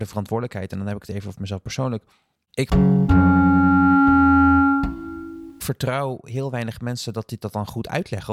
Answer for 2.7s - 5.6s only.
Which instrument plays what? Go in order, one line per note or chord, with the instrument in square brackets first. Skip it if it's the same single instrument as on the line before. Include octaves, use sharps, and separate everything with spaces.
[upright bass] C#3 F#3
[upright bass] F2 F#3 [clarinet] C#4
[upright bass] E2
E4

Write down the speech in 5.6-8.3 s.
vertrouw heel weinig mensen dat die dat dan goed uitleggen